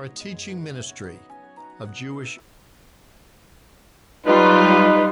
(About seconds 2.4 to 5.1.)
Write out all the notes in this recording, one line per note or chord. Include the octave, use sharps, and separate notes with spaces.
F#3 G3 D#4 F4 B4